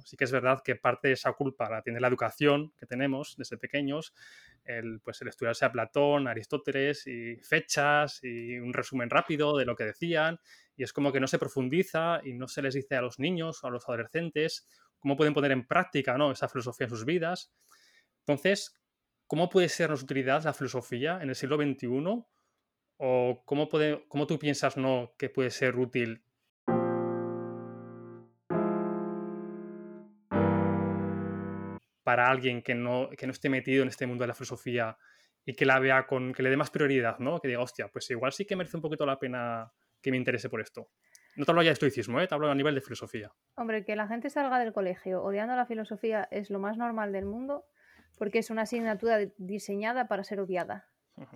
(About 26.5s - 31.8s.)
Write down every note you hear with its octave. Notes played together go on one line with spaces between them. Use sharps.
A#2 F3 C4 G4
F3 G#3 E4
G2 E3 G3 A#3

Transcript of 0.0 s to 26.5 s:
Sí que es verdad que parte de esa culpa la tiene la educación que tenemos desde pequeños, el, pues el estudiarse a Platón, Aristóteles y fechas y un resumen rápido de lo que decían. Y es como que no se profundiza y no se les dice a los niños o a los adolescentes cómo pueden poner en práctica ¿no? esa filosofía en sus vidas. Entonces, ¿cómo puede sernos utilidad la filosofía en el siglo XXI? ¿O cómo, puede, cómo tú piensas no, que puede ser útil